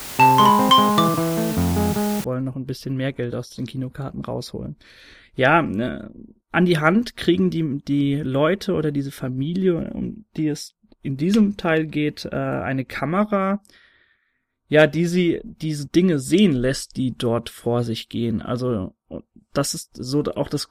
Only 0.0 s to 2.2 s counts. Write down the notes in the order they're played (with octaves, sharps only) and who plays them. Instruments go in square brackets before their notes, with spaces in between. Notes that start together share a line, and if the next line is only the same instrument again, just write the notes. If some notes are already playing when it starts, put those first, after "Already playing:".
[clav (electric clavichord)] C3 [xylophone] A5
[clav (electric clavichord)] G#3 [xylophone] C6
[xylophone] B5
[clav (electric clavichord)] C4
[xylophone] C6
[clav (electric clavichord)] G#3
[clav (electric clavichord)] E3 [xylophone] D6
[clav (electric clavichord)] E3
A3
F2
G#3
G#3